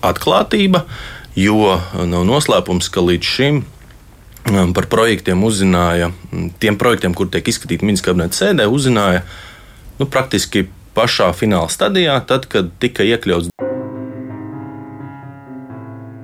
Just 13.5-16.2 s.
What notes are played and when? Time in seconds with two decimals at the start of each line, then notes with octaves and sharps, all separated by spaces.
13.59 G#2 C#4 F#4 C5 F#5
13.68 C3
13.76 A2
13.94 C3
14.11 C3
14.30 G#2
14.53 C#3
15.00 C#3
15.23 C#3
15.46 C3
15.70 A2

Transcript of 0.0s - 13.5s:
atklātība, jo nav noslēpums, ka līdz šim um, par projektiem uzzināja, tiem projektiem, kur tiek izskatīti ministra kabineta sēdē, uzzināja nu, praktiski pašā fināla stadijā, tad, kad tika iekļauts